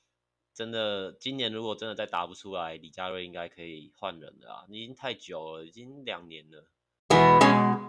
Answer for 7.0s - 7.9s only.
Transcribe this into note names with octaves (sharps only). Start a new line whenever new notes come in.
E2 B2 G#3 B3
B2 G#3 C#4